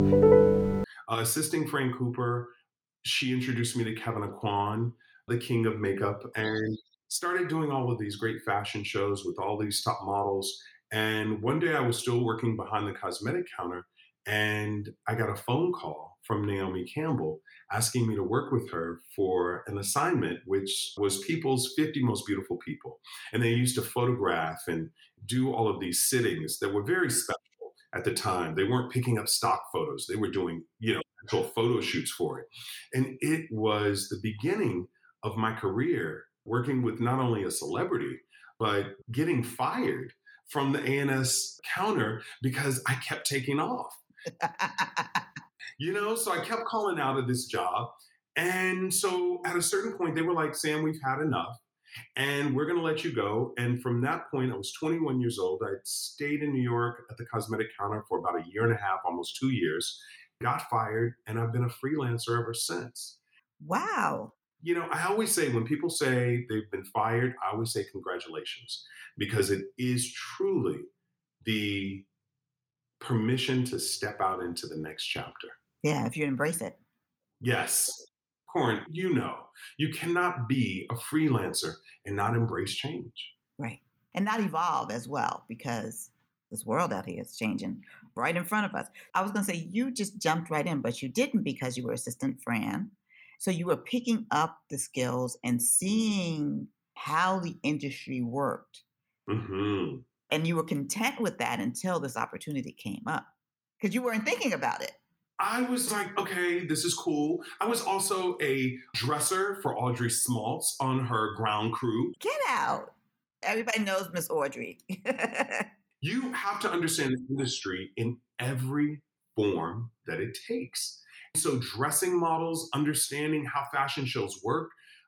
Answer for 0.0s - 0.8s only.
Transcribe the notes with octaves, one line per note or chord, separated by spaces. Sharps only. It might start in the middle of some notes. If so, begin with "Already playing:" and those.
Already playing: G2 D3
B4
A4
B4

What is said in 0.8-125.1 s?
Uh, assisting Fran Cooper, she introduced me to Kevyn Aucoin, the king of makeup, and started doing all of these great fashion shows with all these top models. And one day I was still working behind the cosmetic counter and I got a phone call from Naomi Campbell asking me to work with her for an assignment, which was people's 50 most beautiful people. And they used to photograph and do all of these sittings that were very special at the time. They weren't picking up stock photos, they were doing, you know, actual photo shoots for it. And it was the beginning of my career working with not only a celebrity, but getting fired from the A&S counter because I kept taking off you know, so I kept calling out of this job. And so at a certain point, they were like, Sam, we've had enough and we're going to let you go. And from that point, I was 21 years old. I stayed in New York at the cosmetic counter for about a year and a half, almost two years, got fired, and I've been a freelancer ever since. Wow. You know, I always say when people say they've been fired, I always say congratulations because it is truly the permission to step out into the next chapter. Yeah, if you embrace it. Yes. Corinne, you know, you cannot be a freelancer and not embrace change. Right. And not evolve as well because this world out here is changing right in front of us. I was going to say you just jumped right in, but you didn't because you were assistant Fran. So you were picking up the skills and seeing how the industry worked. Mm-hmm. And you were content with that until this opportunity came up because you weren't thinking about it. I was like, okay, this is cool. I was also a dresser for Audrey Smaltz on her ground crew. Get out. Everybody knows Miss Audrey. you have to understand the industry in every form that it takes. So, dressing models, understanding how fashion shows work.